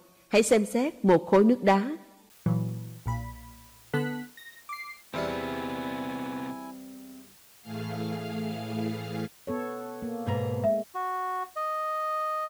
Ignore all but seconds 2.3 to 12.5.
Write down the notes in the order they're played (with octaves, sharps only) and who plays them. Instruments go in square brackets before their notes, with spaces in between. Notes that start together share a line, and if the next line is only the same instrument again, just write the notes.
[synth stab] A#2 E3 F#3
B1 A#2 B5
D3 B3 A4 F#6 B6
A#6
D6 C7
[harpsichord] E2 E3 G3 [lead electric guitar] C3 B3 [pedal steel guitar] C4 [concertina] E4 G#5
[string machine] A2 E3 A3 G#4 F5 F6
[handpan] B3 A4 C#5
A#3
[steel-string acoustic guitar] G#2 B2 A#5
[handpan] G#3 [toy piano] E5
[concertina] F#4
D#5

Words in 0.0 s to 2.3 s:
Hãy xem xét một khối nước đá.